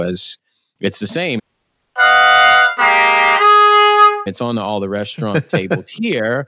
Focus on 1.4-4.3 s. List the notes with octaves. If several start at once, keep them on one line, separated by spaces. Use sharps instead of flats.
B4 D#5 F5 F#5
G#3 A#3 G4
G#4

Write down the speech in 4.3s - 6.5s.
It's on the, all the restaurant tables here.